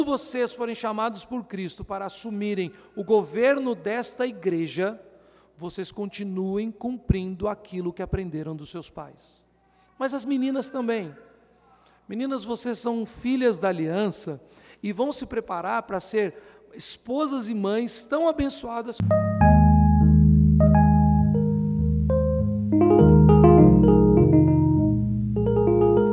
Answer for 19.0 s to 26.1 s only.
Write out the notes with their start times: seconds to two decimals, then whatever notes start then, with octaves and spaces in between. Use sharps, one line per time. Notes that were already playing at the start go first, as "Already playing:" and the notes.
Already playing: G#2 F3 G#3
19.11 D#5
19.41 D#2 D#3 G#3 G#5
20.01 D#2 D#3 G#3
20.60 D#2 D#3 G#3 D#5
20.75 G#5
21.20 G#2 D#3 G#3
21.35 A#4
21.79 D#2 D#3 G#3
22.10 C5
22.39 G#2 G#3
22.72 D#4
22.81 F4
22.90 G#4
22.99 D#2 D#3 G#3 A#4
23.29 G#4
23.44 F4
23.58 C2 C3 F3 G#3 D#4
23.83 A#4
23.88 G#4
24.17 F2 C3 D#3 F4
24.33 D#4
24.48 D#4
24.77 C2 A#2 G#3
25.36 C2 A#2 F3 G#3 G#4
25.46 A#4
25.56 G#4
25.67 F4
25.81 G#4
25.97 G#3 A#4